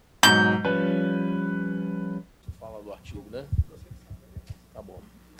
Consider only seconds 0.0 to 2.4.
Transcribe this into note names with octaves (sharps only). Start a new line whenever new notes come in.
G#2 B2 F#3 G6
F3 G3 C#4 B4